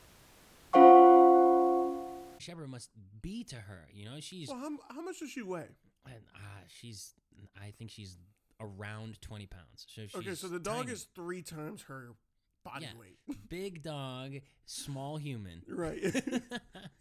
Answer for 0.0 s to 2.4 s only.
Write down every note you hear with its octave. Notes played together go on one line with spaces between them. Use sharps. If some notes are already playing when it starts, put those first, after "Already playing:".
C#4 F4 C5 F5 F#5 C#6